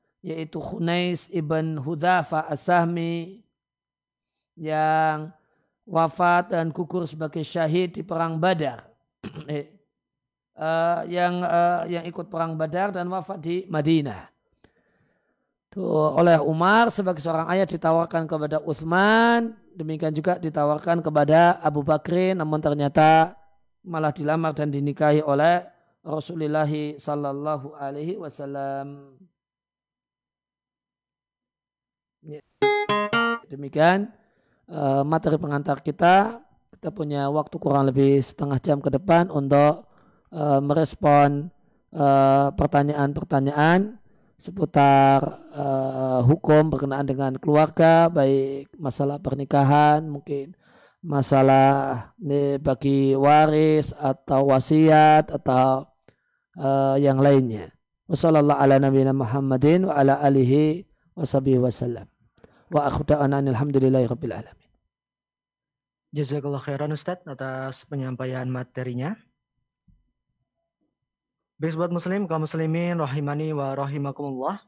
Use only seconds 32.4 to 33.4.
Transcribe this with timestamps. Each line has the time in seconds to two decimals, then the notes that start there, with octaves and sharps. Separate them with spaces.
32.62 G#4
32.89 G#3
33.13 A#3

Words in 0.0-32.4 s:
yaitu Hunais ibn Hudhafa as-Sahmi yang wafat dan gugur sebagai syahid di perang Badar. uh, yang uh, yang ikut perang Badar dan wafat di Madinah. Oleh Umar sebagai seorang ayah ditawarkan kepada Uthman, demikian juga ditawarkan kepada Abu Bakrin, namun ternyata malah dilamar dan dinikahi oleh Rasulullah Sallallahu Alaihi Wasallam. Ya,